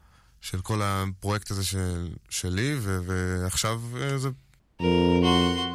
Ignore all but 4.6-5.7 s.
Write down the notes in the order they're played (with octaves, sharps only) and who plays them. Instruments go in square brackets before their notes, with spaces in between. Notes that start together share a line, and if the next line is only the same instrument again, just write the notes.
[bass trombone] F2 [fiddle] A#4
[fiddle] F#4 C6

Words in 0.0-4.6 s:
של כל הפרויקט הזה של, שלי, ו, ועכשיו אה, זה,